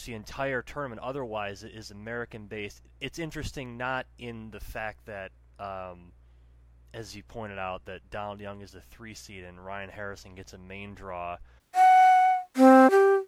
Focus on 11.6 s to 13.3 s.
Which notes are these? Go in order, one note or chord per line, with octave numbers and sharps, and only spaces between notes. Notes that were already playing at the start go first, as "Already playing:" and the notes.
F#5
C4
G4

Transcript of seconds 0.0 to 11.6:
the entire tournament otherwise is American based. It's interesting not in the fact that, um, as you pointed out, that Donald Young is the three seed and Ryan Harrison gets a main draw,